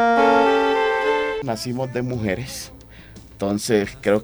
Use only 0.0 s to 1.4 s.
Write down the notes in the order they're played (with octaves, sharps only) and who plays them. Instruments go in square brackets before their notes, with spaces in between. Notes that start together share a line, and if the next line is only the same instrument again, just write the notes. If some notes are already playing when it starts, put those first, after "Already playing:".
Already playing: [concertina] A#3
[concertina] C#4 [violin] A4
[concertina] G4
C5
[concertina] D4 [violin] A4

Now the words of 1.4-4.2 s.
nacimos de mujeres, entonces creo